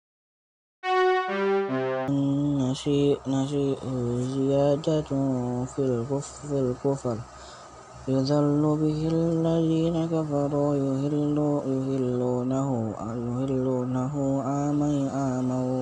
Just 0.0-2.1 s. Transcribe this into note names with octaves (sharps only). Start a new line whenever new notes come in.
F#4
G3
C3